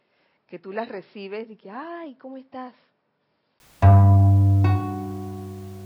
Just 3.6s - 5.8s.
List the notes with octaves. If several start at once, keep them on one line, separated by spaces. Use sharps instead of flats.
G2
F#4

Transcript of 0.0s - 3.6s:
que tú las recibes y que, ay, ¿cómo estás?